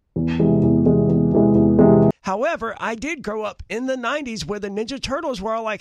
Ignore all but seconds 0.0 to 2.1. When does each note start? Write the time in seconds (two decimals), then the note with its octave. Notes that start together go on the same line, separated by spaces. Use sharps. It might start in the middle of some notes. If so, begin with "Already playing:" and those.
0.16 E2
0.39 C3 E3 G#3
0.63 E2
0.86 C3 E3 G#3
1.09 E2
1.32 C3 E3 G#3
1.55 E2
1.79 C3 E3 G#3